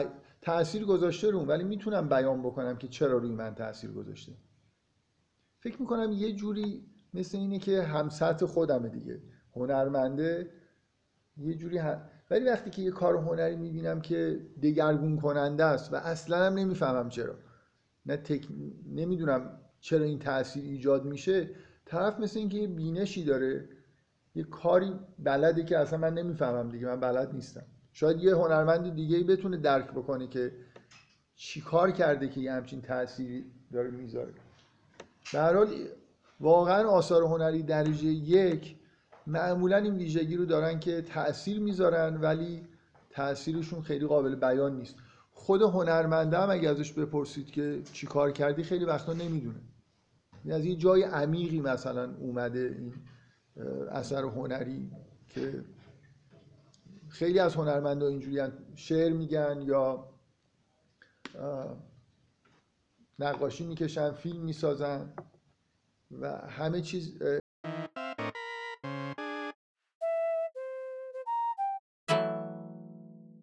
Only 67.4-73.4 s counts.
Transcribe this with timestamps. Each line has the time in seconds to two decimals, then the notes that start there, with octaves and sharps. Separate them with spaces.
67.64 D#3 E3
67.96 C4 E5 F5
68.18 A2 C4 D4 A#4 C#5 D#5
68.35 A#4 B5
68.84 C#3 C5
69.18 D4 G#4
70.01 E5
70.55 C5
71.13 C5
71.26 A#5
71.58 G5
72.08 E3 F#3 A3 E4 B4 E5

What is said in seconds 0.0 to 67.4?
تاثیر گذاشته رو ولی می‌تونم بیان بکنم که چرا روی من تاثیر گذاشته. فکر می‌کنم یه جوری مثل اینه که همسط خودمه دیگه. هنرمنده یه جوری ولی وقتی که یه کار هنری می‌بینم که دگرگون کننده است و اصلا هم نمی‌فهمم چرا. نه تک... نمی‌دونم چرا این تاثیر ایجاد میشه. طرف مثل اینکه یه بینشی داره یه کاری بلده که اصلا من نمی‌فهمم دیگه من بلد نیستم. شاید یه هنرمند دیگه ای بتونه درک بکنه که چی کار کرده که یه همچین تأثیری داره می‌ذاره. به حال واقعا آثار هنری درجه یک معمولا این ویژگی رو دارن که تاثیر می‌ذارن ولی تاثیرشون خیلی قابل بیان نیست. خود هنرمنده هم اگه ازش بپرسید که چی کار کردی خیلی وقتا نمی‌دونه. از یه جای عمیقی مثلا اومده این اثر هنری که خیلی از هنرمندا اینجوری شعر میگن یا نقاشی می‌کشن فیلم می‌سازن و همه چیز